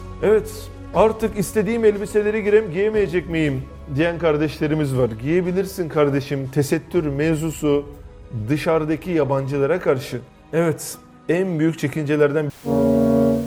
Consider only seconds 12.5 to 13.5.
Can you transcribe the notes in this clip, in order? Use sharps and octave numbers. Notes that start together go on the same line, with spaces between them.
E2 C#3 A#3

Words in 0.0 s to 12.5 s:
Evet artık istediğim elbiseleri girem giyemeyecek miyim diyen kardeşlerimiz var. Giyebilirsin kardeşim tesettür mevzusu dışarıdaki yabancılara karşı. Evet en büyük çekincelerden